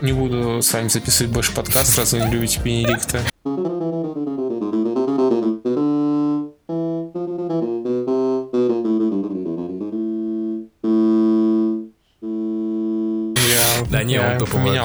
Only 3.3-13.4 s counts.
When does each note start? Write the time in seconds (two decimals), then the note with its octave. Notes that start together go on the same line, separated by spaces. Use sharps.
3.45 C#3
3.57 F#3
3.64 E3
3.68 F3
3.80 E3
3.91 E3
4.03 D#3
4.15 D3
4.26 C#3
4.38 C3
4.49 A#2
4.61 G#2
4.72 A2
4.84 A#2
4.95 C3
5.07 C#3
5.18 C3
5.30 A#2
5.42 A2
5.65 B2
5.76 D3
6.69 E3
7.15 F3
7.27 F3
7.38 F3
7.49 E3
7.61 A#2
7.84 B2
8.07 C3
8.53 B2
8.68 A#2
8.84 A2
8.99 A2
9.11 G2
9.22 G#2
9.29 G2
9.34 F#2
9.45 E2
9.57 F2
9.68 F#2
9.80 G#2
9.92 A2
10.84 A2
12.22 A2